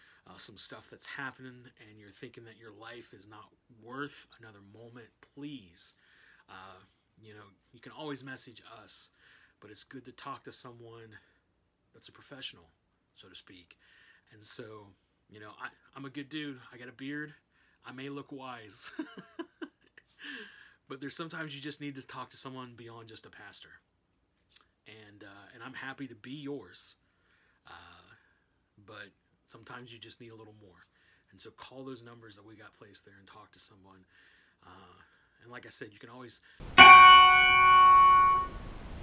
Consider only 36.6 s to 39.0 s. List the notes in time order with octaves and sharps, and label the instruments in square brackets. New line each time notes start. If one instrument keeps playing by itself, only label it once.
[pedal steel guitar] F#4 F#5 G5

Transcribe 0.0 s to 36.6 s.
uh, some stuff that's happening and you're thinking that your life is not worth another moment, please, uh, you know, you can always message us, but it's good to talk to someone that's a professional, so to speak. And so, you know, I, I'm a good dude. I got a beard. I may look wise, but there's sometimes you just need to talk to someone beyond just a pastor. And uh, and I'm happy to be yours, uh, but sometimes you just need a little more. And so call those numbers that we got placed there and talk to someone. Uh, and like I said, you can always